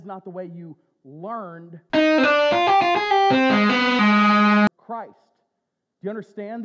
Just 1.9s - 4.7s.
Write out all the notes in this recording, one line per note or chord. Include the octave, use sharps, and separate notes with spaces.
D#4
C4
D4
F4
G4
F4
G#4
G4
C4
G#3
B3
G#3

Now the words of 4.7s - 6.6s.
Christ. Do you understand